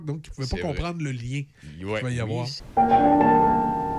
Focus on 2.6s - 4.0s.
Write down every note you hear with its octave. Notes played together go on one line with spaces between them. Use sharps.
A#3 G5
G5
D4
A5
A#3 A5
A#3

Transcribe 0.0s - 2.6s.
donc qui ne pouvaient pas comprendre le lien qu'il pouvait y avoir.